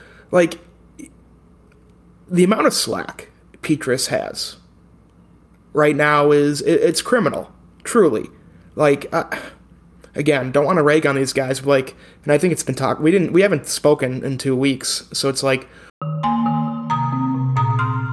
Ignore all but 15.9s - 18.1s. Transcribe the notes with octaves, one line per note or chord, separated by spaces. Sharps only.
D#3
A#3 G#5 C6
D#3
D#3
C3 A#5 D#6
C4
C3
A#2 A#5 D#6
C4 C6 F6